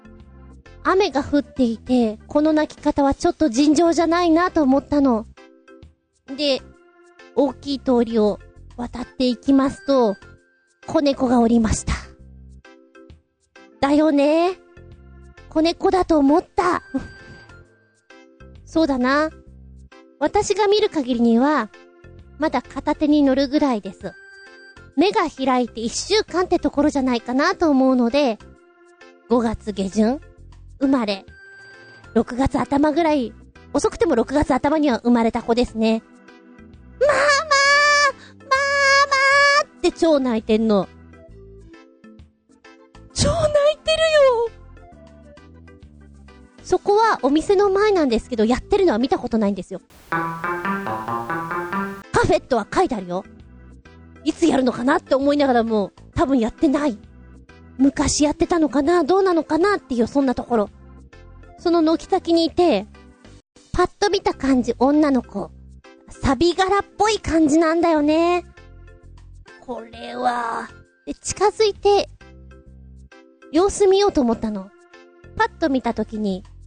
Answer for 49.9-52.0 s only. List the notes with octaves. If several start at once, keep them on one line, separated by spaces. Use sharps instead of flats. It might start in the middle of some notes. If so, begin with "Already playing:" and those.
E3
F3
G3
A2
A#2
E3
F3
G3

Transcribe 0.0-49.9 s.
雨が降っていて、この鳴き方はちょっと尋常じゃないなと思ったの。で、大きい通りを渡っていきますと、子猫がおりました。だよね子猫だと思った。そうだな。私が見る限りには、まだ片手に乗るぐらいです。目が開いて一週間ってところじゃないかなと思うので、5月下旬 生まれ、6月頭ぐらい、遅くても6月頭には生まれた子ですね。ママーマーマーって超泣いてんの。超泣いてるよそこはお店の前なんですけど、やってるのは見たことないんですよ。